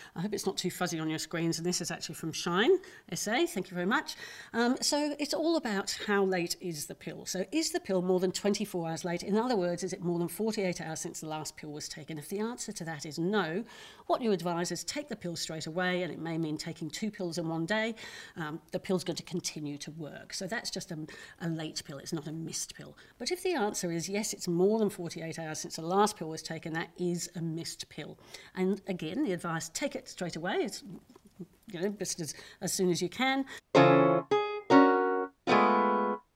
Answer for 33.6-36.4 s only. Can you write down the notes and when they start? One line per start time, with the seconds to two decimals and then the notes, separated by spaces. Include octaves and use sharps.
33.75 C#3 E3 C#4 F4 A4 C5
34.31 G#4
34.70 C#4 F#4 A#4
35.47 G#3 A3 B3 C4 F4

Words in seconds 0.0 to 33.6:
I hope it's not too fuzzy on your screens, and this is actually from Shine SA. Thank you very much. Um, so, it's all about how late is the pill. So, is the pill more than 24 hours late? In other words, is it more than 48 hours since the last pill was taken? If the answer to that is no, what you advise is take the pill straight away, and it may mean taking two pills in one day. Um, the pill's going to continue to work. So, that's just a, a late pill, it's not a missed pill. But if the answer is yes, it's more than 48 hours since the last pill was taken, that is a missed pill. And again, the advice take it straight away. It's you know, just as, as soon as you can.